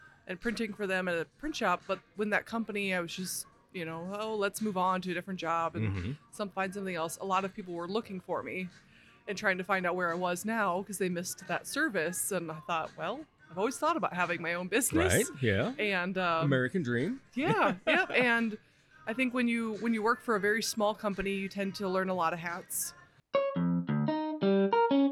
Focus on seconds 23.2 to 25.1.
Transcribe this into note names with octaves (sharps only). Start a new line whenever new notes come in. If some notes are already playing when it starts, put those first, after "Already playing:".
C#5
F2
D2
D#4
G3
A#4
C#4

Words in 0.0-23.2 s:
and printing for them at a print shop. But when that company, I was just, you know, oh, let's move on to a different job and some find something else. A lot of people were looking for me and trying to find out where I was now because they missed that service. And I thought, well, I've always thought about having my own business. Right. Yeah. And um, American Dream. yeah, yeah. And I think when you when you work for a very small company, you tend to learn a lot of hats.